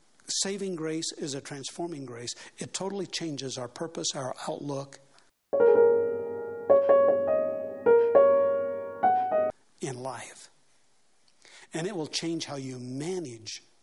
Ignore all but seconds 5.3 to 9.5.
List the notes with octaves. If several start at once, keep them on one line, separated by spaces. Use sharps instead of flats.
C#5
A#4
G#4
A#4
C#5
C#5
C#5
D#5
A#4
C#5
F#5
D#5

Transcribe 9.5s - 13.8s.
in life. And it will change how you manage